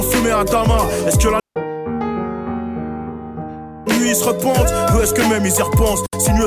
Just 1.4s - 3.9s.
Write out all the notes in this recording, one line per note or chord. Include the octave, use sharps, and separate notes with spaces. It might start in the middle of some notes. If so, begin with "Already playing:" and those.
D#3 A#4
D#2
G#4
F#3
D#2
D#3
D#2
D#3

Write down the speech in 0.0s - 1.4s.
ont fumé un tabac. Est-ce que la